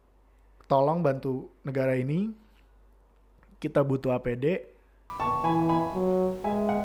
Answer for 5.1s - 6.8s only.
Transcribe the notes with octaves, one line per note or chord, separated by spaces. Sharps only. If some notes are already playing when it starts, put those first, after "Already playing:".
Already playing: B5 D6
A5 C#6
E3 G#5 B5
G#5 B5
F#3
G#3 E5 G#5
F#5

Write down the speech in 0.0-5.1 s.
tolong bantu negara ini. Kita butuh APD